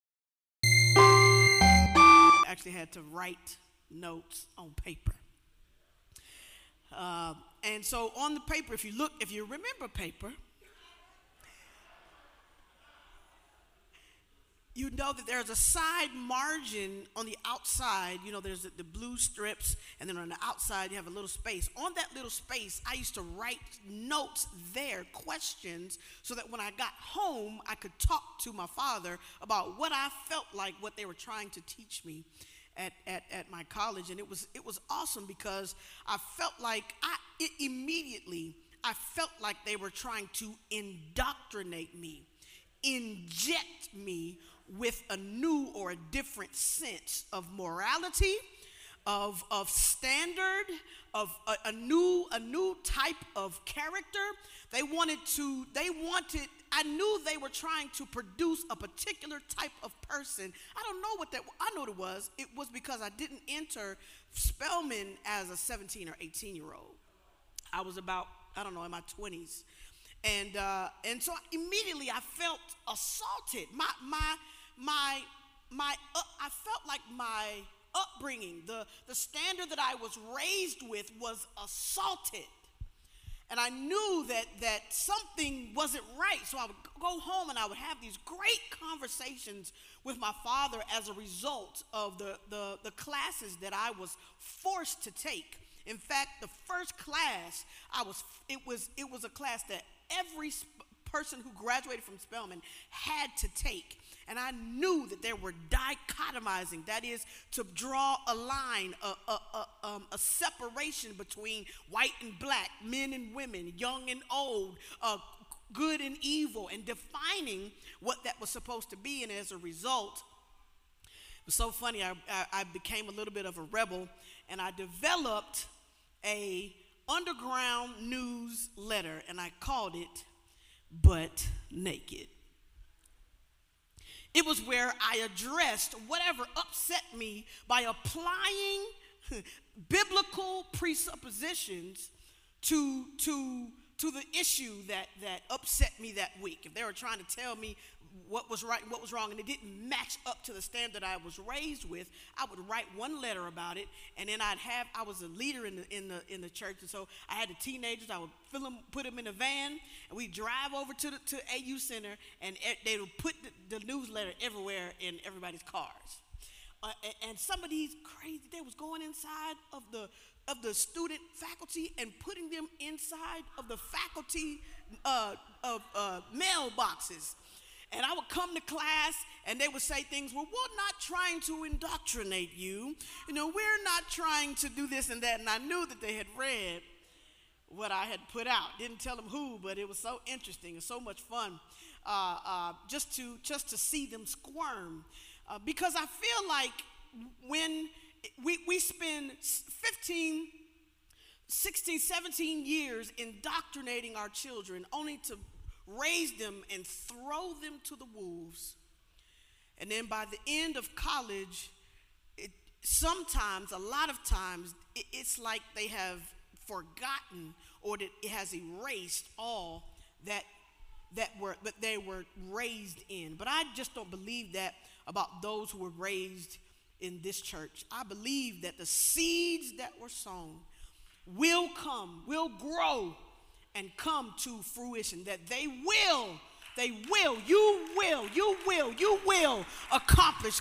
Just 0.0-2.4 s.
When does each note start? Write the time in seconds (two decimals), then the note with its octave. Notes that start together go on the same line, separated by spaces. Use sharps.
0.63 A#2 C7
0.96 G4 C6
1.61 D#2 F#3 G5
1.95 E4 A5 D6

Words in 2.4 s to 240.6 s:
actually had to write notes on paper. Uh, and so on the paper, if you look, if you remember paper, you know that there's a side margin on the outside. You know, there's the, blue strips, and then on the outside, you have a little space. On that little space, I used to write notes there, questions, so that when I got home, I could talk to my father about what I felt like, what they were trying to teach me. At, at, at my college, and it was it was awesome because I felt like I immediately I felt like they were trying to indoctrinate me inject me with a new or a different sense of morality, of, of standard, of a, a, new, a new type of character. They wanted to, they wanted, I knew they were trying to produce a particular type of person. I don't know what that, I know what it was. It was because I didn't enter Spelman as a 17 or 18 year old. I was about, I don't know, in my 20s. And, uh, and so immediately I felt assaulted. My, my, my, my, uh, I felt like my upbringing, the, the standard that I was raised with was assaulted. And I knew that, that something wasn't right. So I would go home and I would have these great conversations with my father as a result of the, the, the classes that I was forced to take. In fact, the first class I was it was it was a class that every person who graduated from Spelman had to take. And I knew that they were dichotomizing, that is, to draw a line, a, a, a, um, a separation between white and black, men and women, young and old, uh, good and evil, and defining what that was supposed to be. And as a result, it was so funny, I, I, I became a little bit of a rebel, and I developed a underground newsletter, and I called it But Naked. It was where I addressed whatever upset me by applying biblical presuppositions to, to, to the issue that, that upset me that week. If they were trying to tell me what was right and what was wrong, and it didn't match up to the standard I was raised with, I would write one letter about it, and then I'd have I was a leader in the in the in the church, and so I had the teenagers. I would fill them, put them in a van, and we'd drive over to the to AU Center, and they would put the, the newsletter everywhere in everybody's cars. Uh, and, and some of these crazy, they was going inside of the of the student faculty and putting them inside of the faculty uh, of uh, mailboxes and I would come to class and they would say things, well, we're not trying to indoctrinate you. You know, we're not trying to do this and that. And I knew that they had read what I had put out. Didn't tell them who, but it was so interesting and so much fun uh, uh, just to just to see them squirm, uh, because I feel like when we we spend 15, 16, 17 years indoctrinating our children, only to raise them and throw them to the wolves. And then by the end of college, it, sometimes, a lot of times, it, it's like they have forgotten or that it has erased all that that were that they were raised in. But I just don't believe that about those who were raised in this church. I believe that the seeds that were sown will come, will grow and come to fruition, that they will, they will, you will, you will, you will accomplish